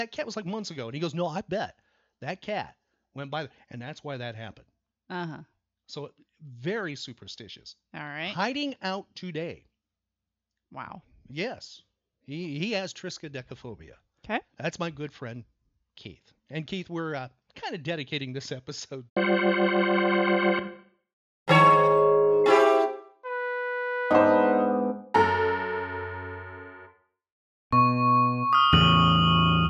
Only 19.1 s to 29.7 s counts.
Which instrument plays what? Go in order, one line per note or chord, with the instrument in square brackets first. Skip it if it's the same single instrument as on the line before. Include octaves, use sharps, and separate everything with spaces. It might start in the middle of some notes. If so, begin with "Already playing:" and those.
[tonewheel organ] G3 F4 C5 F#5
[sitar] G#2 D#3 C#5
C4 E4 G4
[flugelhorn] B4
[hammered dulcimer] G#2 B3 D4 [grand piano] D#4 C5
[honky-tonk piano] F#2 A4 A#5
[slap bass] B2 [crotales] C#6
[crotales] D#6 F6
[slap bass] E2 A2 C#3 [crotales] D#7 F#7